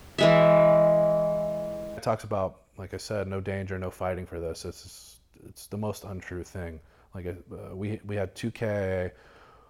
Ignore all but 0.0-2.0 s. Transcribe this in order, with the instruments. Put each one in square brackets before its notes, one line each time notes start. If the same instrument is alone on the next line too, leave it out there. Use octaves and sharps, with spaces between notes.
[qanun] E3 G#3 E5